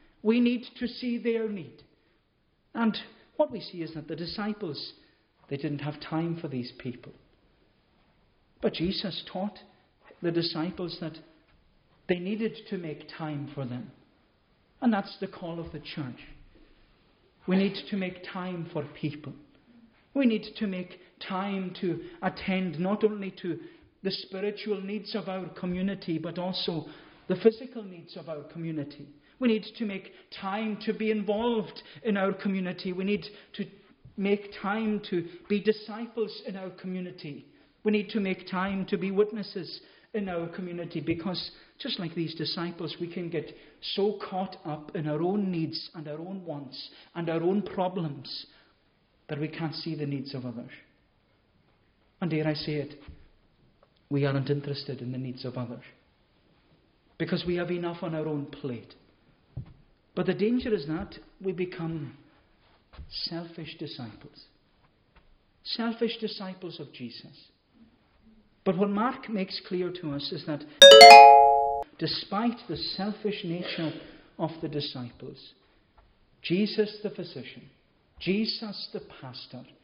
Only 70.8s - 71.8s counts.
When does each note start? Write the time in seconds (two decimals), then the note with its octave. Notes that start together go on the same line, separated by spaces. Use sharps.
70.82 C#5
70.91 A4
71.01 F5
71.10 G#5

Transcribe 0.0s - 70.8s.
We need to see their need. And what we see is that the disciples, they didn't have time for these people. But Jesus taught the disciples that they needed to make time for them. And that's the call of the church. We need to make time for people. We need to make time to attend not only to the spiritual needs of our community, but also the physical needs of our community. We need to make time to be involved in our community. We need to make time to be disciples in our community. We need to make time to be witnesses in our community because, just like these disciples, we can get so caught up in our own needs and our own wants and our own problems that we can't see the needs of others. And dare I say it, we aren't interested in the needs of others because we have enough on our own plate. But the danger is that we become selfish disciples. Selfish disciples of Jesus. But what Mark makes clear to us is that